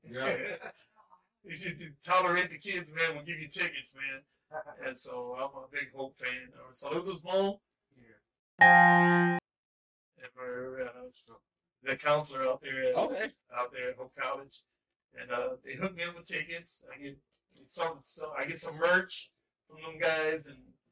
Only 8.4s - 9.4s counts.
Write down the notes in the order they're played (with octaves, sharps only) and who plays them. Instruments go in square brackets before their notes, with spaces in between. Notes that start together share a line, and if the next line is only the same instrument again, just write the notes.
[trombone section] F3 [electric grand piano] G5 G#5 [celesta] A#6